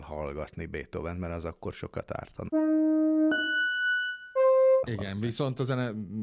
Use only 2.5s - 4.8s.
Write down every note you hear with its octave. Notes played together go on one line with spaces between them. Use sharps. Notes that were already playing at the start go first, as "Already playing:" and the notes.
D#4
F#6
C5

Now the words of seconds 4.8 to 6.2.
Igen, valószínűleg. viszont a zene